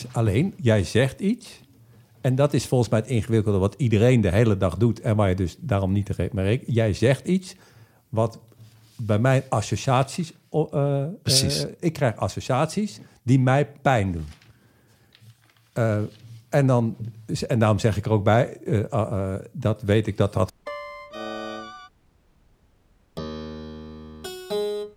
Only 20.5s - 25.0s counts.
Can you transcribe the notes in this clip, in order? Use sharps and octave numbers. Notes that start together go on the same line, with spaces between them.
D5 C6
A2 D#5 F#5 D6
D#2
F#4
G#3